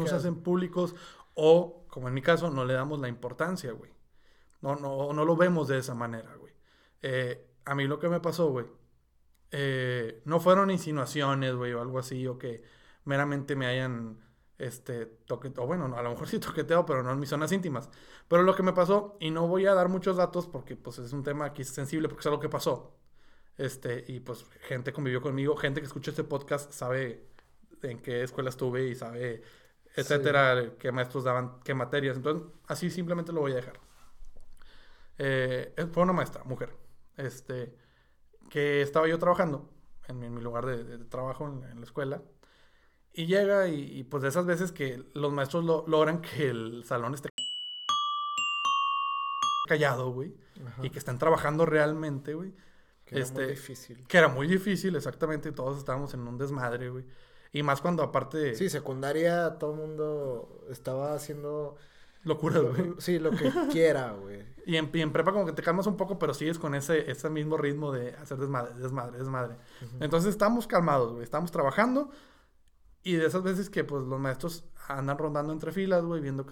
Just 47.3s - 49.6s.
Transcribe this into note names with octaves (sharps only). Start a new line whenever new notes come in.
F#7
D6
F7
C#6
D6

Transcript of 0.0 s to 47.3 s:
No se hacen públicos o, como en mi caso, no le damos la importancia, güey. No, no, no lo vemos de esa manera, güey. Eh, a mí lo que me pasó, güey, eh, no fueron insinuaciones, güey, o algo así, o que meramente me hayan, este, toqueteado, o bueno, a lo mejor sí toqueteado, pero no en mis zonas íntimas. Pero lo que me pasó, y no voy a dar muchos datos porque, pues, es un tema aquí sensible, porque es algo que pasó. Este, y pues gente convivió conmigo, gente que escucha este podcast sabe en qué escuela estuve y sabe, etcétera, qué maestros daban, qué materias. Entonces, así simplemente lo voy a dejar. Eh, fue una maestra, mujer, este, que estaba yo trabajando en mi, lugar de, trabajo en, la escuela. Y llega y, pues de esas veces que los maestros logran que el salón esté